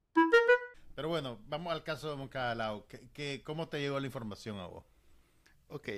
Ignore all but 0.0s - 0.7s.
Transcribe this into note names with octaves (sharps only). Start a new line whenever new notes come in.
E4
A#4
B4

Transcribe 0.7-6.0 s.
Pero bueno, vamos al caso de Moncada ¿Qué, cómo te llegó la información a vos? Ok,